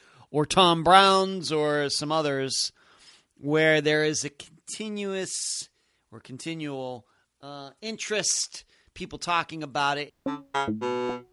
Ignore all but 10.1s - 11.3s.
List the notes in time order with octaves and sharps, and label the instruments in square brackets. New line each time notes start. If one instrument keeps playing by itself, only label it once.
[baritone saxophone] D3 [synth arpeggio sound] C#4
[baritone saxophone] C#3
[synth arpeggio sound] A2
[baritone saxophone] B2
[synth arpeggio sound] F#4